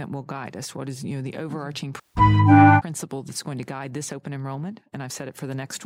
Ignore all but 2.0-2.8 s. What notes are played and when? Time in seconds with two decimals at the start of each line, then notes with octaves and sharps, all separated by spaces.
2.17 G#2 D#3 B5
2.47 D4 G5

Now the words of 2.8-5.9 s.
principle that's going to guide this open enrollment, and I've said it for the next